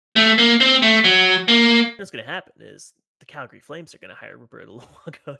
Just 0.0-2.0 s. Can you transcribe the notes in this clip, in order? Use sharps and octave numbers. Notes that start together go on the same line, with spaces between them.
A3
A#3
C4
A3
F#3
A#3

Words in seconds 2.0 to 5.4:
know what's going to happen is the Calgary Flames are going to hire Roberto Luongo